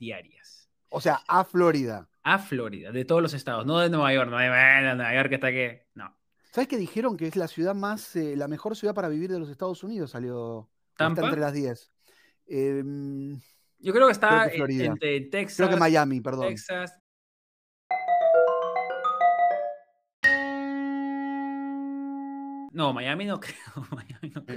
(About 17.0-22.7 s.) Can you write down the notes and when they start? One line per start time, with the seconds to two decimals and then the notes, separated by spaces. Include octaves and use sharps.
17.91 F#5
18.08 F5
18.21 E5
18.34 B4
18.47 C6
18.62 C#6
18.76 F#5
18.90 C5
19.04 D#6
19.21 F5
19.39 F5
19.51 D5
20.24 C#4 A#6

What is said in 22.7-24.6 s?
No, Miami no creo. Miami no creo.